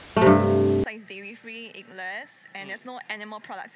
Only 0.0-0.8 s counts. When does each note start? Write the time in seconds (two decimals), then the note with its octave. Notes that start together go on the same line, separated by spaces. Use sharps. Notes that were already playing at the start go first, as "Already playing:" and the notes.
0.16 A3
0.21 C3
0.26 G2